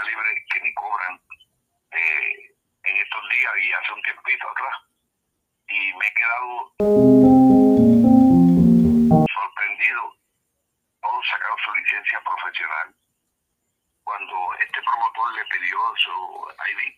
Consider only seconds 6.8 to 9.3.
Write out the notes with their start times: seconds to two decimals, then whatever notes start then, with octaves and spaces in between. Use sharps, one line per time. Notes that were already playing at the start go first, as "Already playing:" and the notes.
Already playing: G#3
6.96 C3
7.23 C4
7.50 G#3
7.77 A#2
8.04 C4
8.30 F3
8.57 D#2
8.84 D#2
9.11 D#3